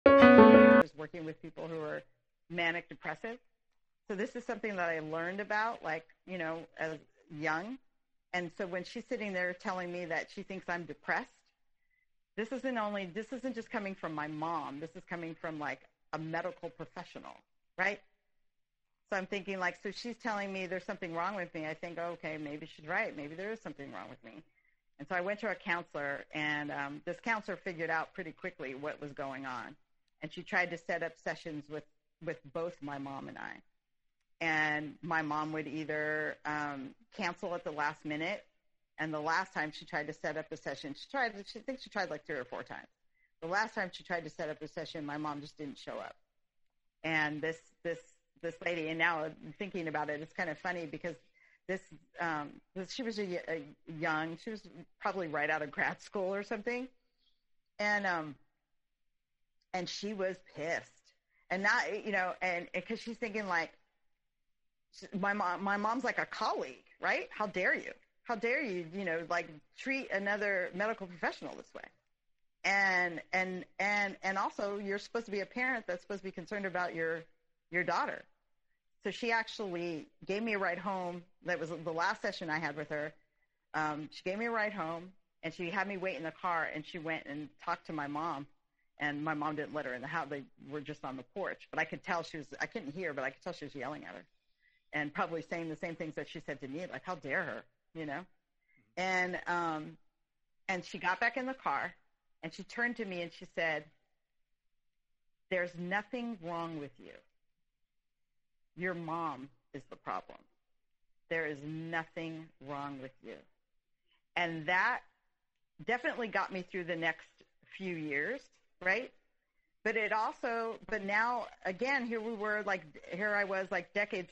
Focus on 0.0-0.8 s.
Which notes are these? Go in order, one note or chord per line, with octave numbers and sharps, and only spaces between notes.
C#4
B3
A3
C#4